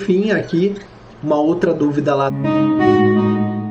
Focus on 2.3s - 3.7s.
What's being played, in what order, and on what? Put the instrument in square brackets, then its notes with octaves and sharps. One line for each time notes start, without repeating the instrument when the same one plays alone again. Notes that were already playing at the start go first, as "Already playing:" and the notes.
Already playing: [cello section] C#3 G#3
D#4
A2 G#3 F#4
D#4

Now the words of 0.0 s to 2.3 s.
fim, aqui uma outra dúvida lá